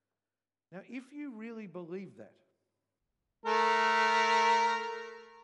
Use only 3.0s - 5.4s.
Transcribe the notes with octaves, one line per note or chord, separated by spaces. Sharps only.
A3 A#4